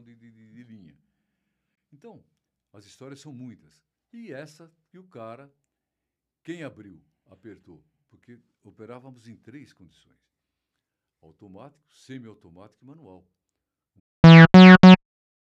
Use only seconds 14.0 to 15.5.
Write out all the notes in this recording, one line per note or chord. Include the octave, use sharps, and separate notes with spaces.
E3
F#3
F#3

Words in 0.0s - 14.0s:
de linha. Então, as histórias são muitas. E essa que o cara, quem abriu, apertou, porque operávamos em três condições: automático, semiautomático e manual. O